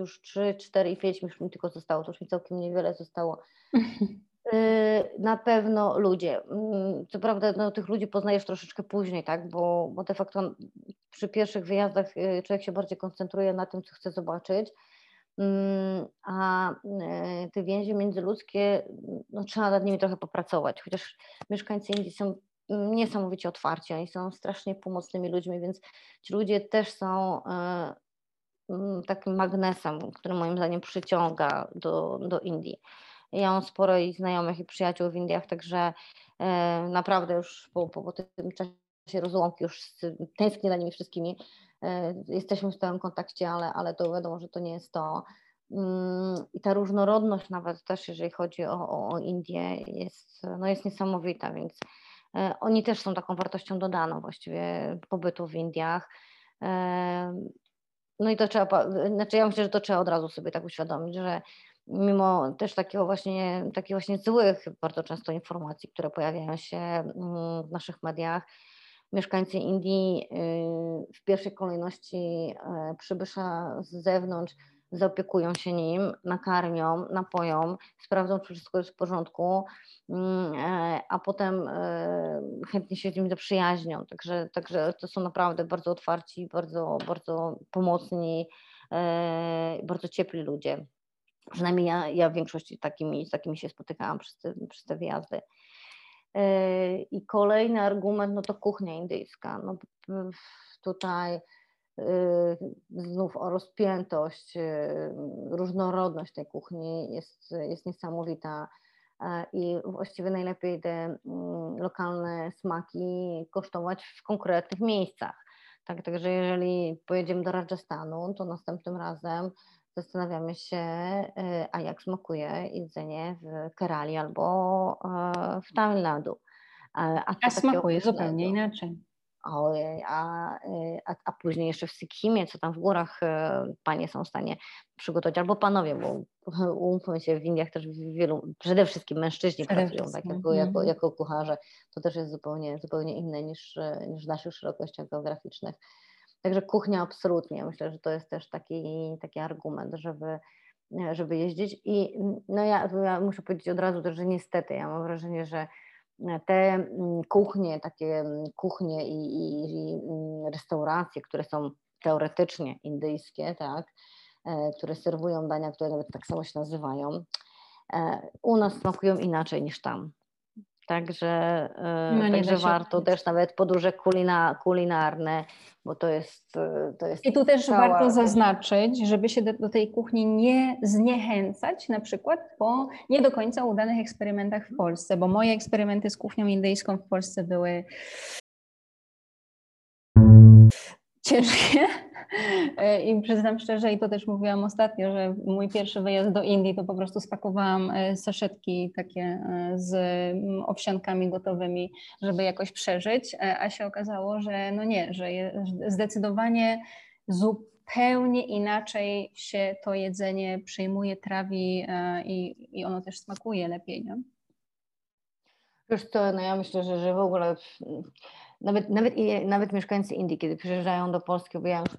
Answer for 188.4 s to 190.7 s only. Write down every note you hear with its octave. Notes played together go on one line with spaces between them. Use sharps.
A2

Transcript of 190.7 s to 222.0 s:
ciężkie. E, I przyznam szczerze, i to też mówiłam ostatnio, że mój pierwszy wyjazd do Indii to po prostu spakowałam e, saszetki takie e, z mm, owsiankami gotowymi, żeby jakoś przeżyć, a się okazało, że no nie, że zdecydowanie zupełnie inaczej się to jedzenie przyjmuje, trawi i, i ono też smakuje lepiej. Nie? Wiesz no ja myślę, że, że w ogóle nawet, nawet, nawet mieszkańcy Indii, kiedy przyjeżdżają do Polski, bo ja już